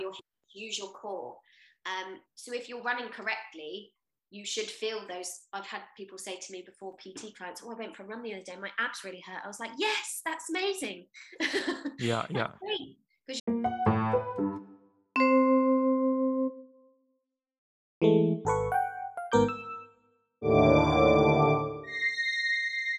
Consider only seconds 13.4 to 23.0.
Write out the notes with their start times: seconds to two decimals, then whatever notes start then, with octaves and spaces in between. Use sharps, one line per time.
13.47 A#3
13.64 F#5
13.86 A2
14.13 B4
14.38 G2
15.16 C4 C5
18.02 E3 G#3 A3
18.45 G#1 A4 B4 C#6
18.72 F#5 G5
19.17 F5
19.32 G#1 G#2 B3 A#4 D6 G6
19.48 E6
20.41 D#2 A2 D3 D6
21.83 A#6 C7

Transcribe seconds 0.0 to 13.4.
your use your core um, so if you're running correctly you should feel those. I've had people say to me before PT clients, Oh, I went for a run the other day, my abs really hurt. I was like, Yes, that's amazing. Yeah, yeah. Because